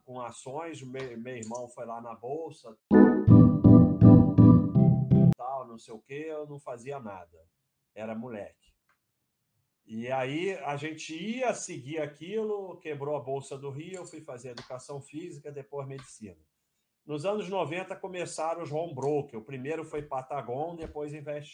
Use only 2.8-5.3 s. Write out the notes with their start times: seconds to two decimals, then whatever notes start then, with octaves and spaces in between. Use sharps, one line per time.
2.91 G#3 B3 D#4 F#4 A4
3.27 A2 E3 G3 B3 D4
3.64 A2 E3 G3 B3 D4
4.01 A2 E3 G3 B3 D4
4.38 A2 E3 G3 B3 D4
4.75 C3 E3 G3
5.11 C3 E3 G3